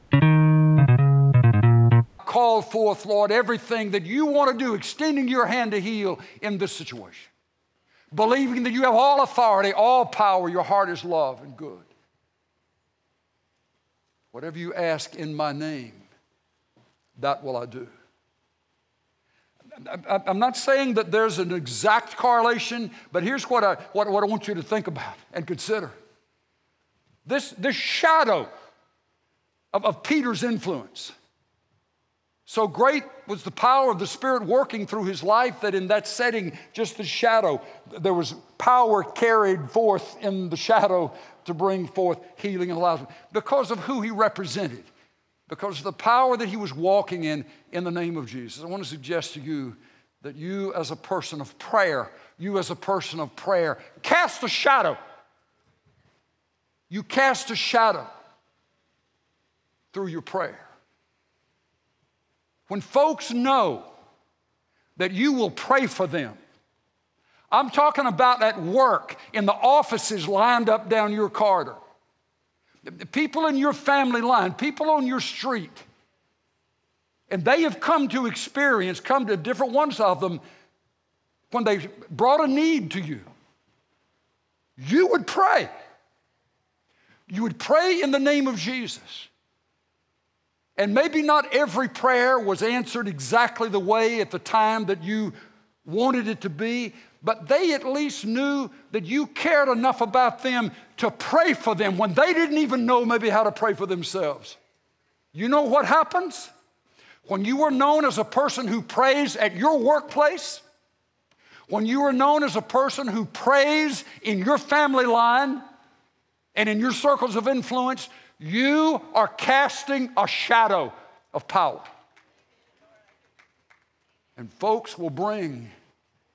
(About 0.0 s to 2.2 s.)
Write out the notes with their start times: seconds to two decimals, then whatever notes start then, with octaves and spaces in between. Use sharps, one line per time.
0.13 C#3
0.22 D#3
0.78 C#3
0.88 B2
0.98 C#3
1.34 B2
1.44 A#2
1.53 G#2
1.63 A#2
1.91 A#2